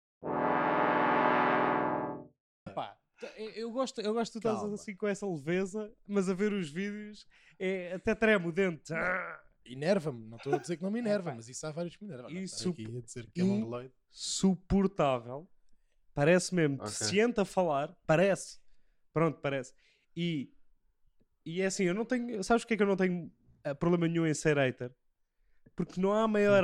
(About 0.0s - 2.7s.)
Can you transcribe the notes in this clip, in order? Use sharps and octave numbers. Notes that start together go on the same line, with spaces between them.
B1 E2 G#2 B2 D3